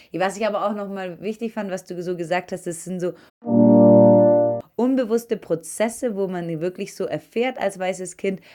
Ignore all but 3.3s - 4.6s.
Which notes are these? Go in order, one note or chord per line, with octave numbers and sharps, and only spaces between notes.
A#2 G3 A#3 D4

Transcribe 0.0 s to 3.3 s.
was ich aber auch nochmal wichtig fand, was du so gesagt hast, das sind so